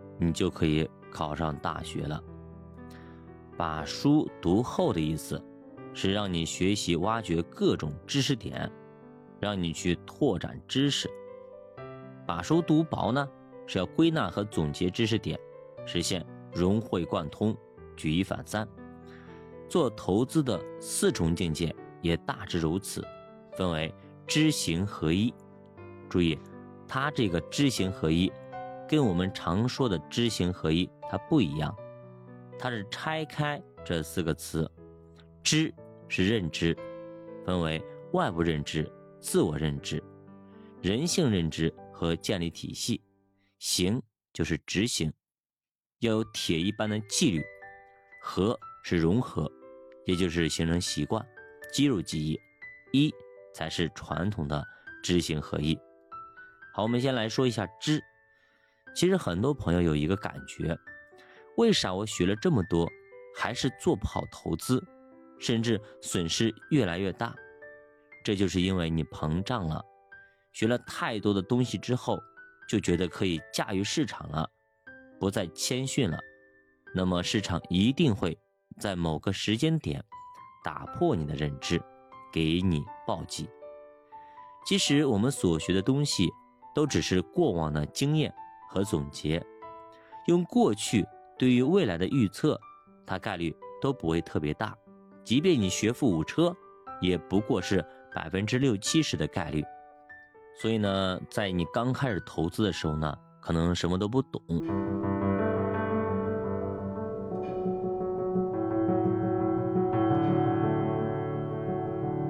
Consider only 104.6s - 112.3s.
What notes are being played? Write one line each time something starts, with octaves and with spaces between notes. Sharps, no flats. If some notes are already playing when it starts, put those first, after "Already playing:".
Already playing: E3
G2
G2
G2
G2
A3
G2
A3
A3
G2
A3
G2
G2
G2
A3
G2
F#3
F#3
F#3
F#3
F#3
F#3
F#3
A2
A2
F#3
F#3
F#3
A2
A2
F#3
A2
D3
F#3
D3
A3
A3
A3
D3
A3
A3
F#3
F#3
D3